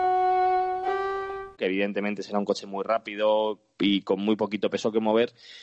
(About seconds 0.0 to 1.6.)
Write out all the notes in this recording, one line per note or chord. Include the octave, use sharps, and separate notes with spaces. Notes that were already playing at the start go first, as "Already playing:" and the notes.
Already playing: F#4
G4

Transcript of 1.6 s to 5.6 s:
que evidentemente será un coche muy rápido y con muy poquito peso que mover,